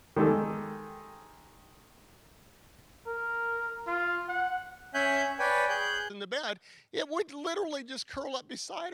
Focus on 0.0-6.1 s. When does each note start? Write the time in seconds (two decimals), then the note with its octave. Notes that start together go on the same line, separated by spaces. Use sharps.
0.16 D#3 G#3 G4 A4
3.07 A#4
3.87 F4
4.29 F#5
4.94 C#4 C#5 E5 G#5 F#6 G6
5.39 B4 C#5 D5 G5 G#5
5.70 G#4 F#6 G6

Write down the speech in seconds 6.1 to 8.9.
in the bed, it would literally just curl up beside